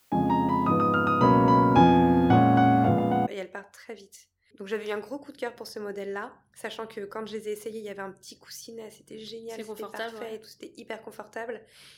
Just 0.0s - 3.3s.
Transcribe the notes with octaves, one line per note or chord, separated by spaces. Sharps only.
F2 C#3 F3 G#3 G#5
A#5
B5
G#2 F3 B3 D#6
D#6
F6
D#6
C#2 B2 F#3 A#3 C#4 B5
B5
F2 F3 B3 G#5
A#2 G#3 C#4 F#5
F#5
A#2 F3 G#3 B3 F5
F5
F#5